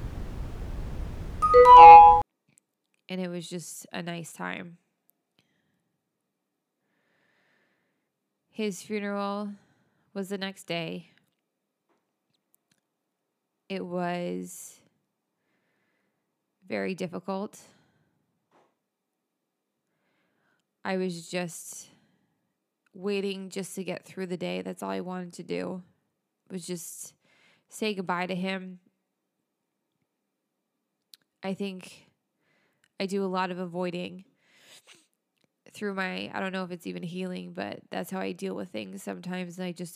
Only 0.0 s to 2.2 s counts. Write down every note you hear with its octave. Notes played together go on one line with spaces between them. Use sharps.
D#6
B4
B5
G#5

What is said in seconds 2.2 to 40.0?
And it was just a nice time. His funeral was the next day. It was very difficult. I was just waiting just to get through the day. That's all I wanted to do was just say goodbye to him. I think I do a lot of avoiding through my I don't know if it's even healing, but that's how I deal with things sometimes I just